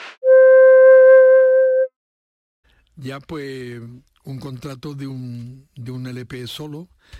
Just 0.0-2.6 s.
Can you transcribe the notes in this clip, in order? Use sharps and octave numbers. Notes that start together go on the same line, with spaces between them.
C5